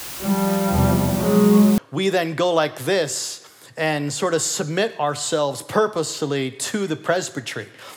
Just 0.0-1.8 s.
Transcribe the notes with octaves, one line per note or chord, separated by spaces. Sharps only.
F3 G3
E2 C3
F#3 G#3